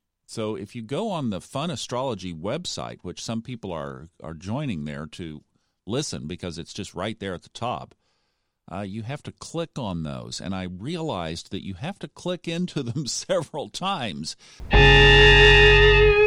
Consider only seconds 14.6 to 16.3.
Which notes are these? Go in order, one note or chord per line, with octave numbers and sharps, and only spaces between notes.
G1 C#3 G#4 A5 A#5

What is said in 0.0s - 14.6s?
So if you go on the Fun Astrology website, which some people are, are joining there to listen because it's just right there at the top, uh, you have to click on those. And I realized that you have to click into them several times